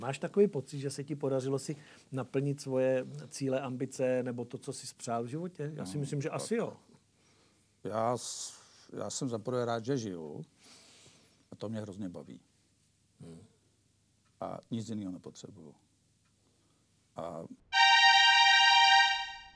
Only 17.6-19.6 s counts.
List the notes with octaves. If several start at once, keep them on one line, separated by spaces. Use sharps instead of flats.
G5 A#5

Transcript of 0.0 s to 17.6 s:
Máš takový pocit, že se ti podařilo si naplnit svoje cíle, ambice nebo to, co si spřál v životě? Já si no, myslím, že asi jo. Já já jsem za prvé rád, že žiju a to mě hrozně baví. Hmm. A nic jiného nepotřebuju. A